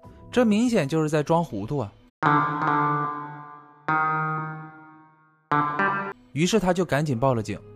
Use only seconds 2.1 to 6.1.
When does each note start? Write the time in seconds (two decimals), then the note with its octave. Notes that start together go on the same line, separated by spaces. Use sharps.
2.23 D#3
2.26 D3
2.62 D#3
2.67 D3
3.88 D#3
5.52 D3
5.79 G3